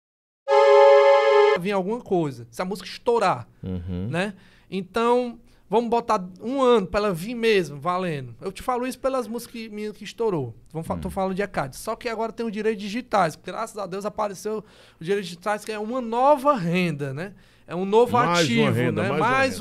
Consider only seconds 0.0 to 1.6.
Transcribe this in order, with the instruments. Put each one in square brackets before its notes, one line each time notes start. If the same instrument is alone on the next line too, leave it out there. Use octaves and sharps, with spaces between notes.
[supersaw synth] G#4 A4 C6 [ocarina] C#5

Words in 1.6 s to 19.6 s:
vir alguma coisa. Se a música estourar, Uhum. né? Então, vamos botar um ano pra ela vir mesmo, valendo. Eu te falo isso pelas músicas que- minhas que estourou. Vamos fa- Tô Hum. falando de ECAD. Só que agora tem os direitos digitais. Graças a Deus apareceu os direitos digitais, que é uma nova renda, né? É um novo Mais uma ativo, renda, né? mais Mais,